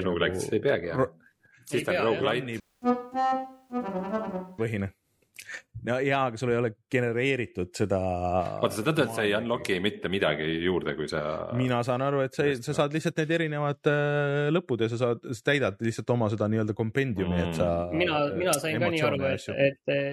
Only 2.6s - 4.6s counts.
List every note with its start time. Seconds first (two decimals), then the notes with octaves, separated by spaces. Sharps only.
2.85 B3
3.14 C4
3.72 B3
3.83 G3
3.92 F#3
4.01 G3
4.11 A3
4.21 G3
4.31 F#3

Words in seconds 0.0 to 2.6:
Rogu-like nagu, ei peagi jah. siis ta on rogu-like.